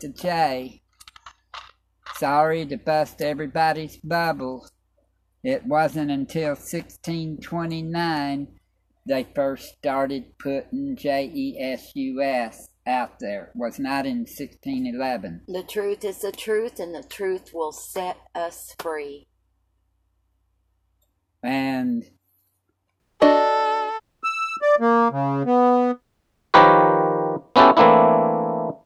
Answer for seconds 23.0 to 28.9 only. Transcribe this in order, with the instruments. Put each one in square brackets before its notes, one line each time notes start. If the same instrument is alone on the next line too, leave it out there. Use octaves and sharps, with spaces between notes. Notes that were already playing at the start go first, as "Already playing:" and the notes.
[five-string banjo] D4 F#4 D#5 [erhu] A4
[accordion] E6
D5
A#3
C#3
B3
[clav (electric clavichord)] D#3 F3 G4 A#4 B4 C#5
B3 C#4 E4 F#4 G4 A4
E3 A3 A#3 C4 D4 E4